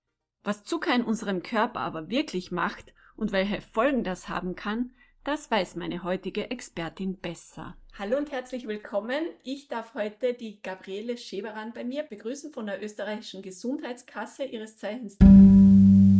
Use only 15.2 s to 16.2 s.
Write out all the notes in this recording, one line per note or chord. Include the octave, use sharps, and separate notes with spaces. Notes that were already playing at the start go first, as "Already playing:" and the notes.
G2 G3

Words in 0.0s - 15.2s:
Was Zucker in unserem Körper aber wirklich macht und welche Folgen das haben kann, das weiß meine heutige Expertin besser. Hallo und herzlich willkommen. Ich darf heute die Gabriele Scheberan bei mir begrüßen von der österreichischen Gesundheitskasse, ihres Zeichens